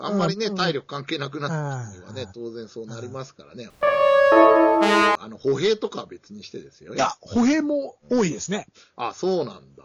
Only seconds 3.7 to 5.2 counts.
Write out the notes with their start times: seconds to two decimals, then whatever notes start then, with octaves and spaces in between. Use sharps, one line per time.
3.83 C#5 D5
4.32 E4 A4 D#5
4.81 G#3